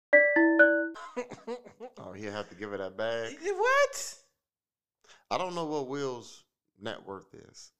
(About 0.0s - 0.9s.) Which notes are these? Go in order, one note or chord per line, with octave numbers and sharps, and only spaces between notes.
D5 B6
E4 A6
D5 F#6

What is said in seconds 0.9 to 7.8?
oh, he have to give her that bag. what? I don't know what Will's net worth is.